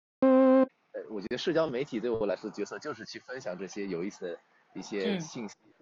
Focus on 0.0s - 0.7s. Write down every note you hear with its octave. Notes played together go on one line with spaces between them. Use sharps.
C4